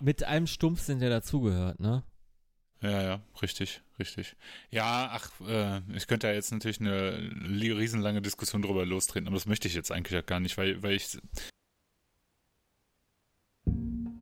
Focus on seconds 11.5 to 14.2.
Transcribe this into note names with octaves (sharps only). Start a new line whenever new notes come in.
A#3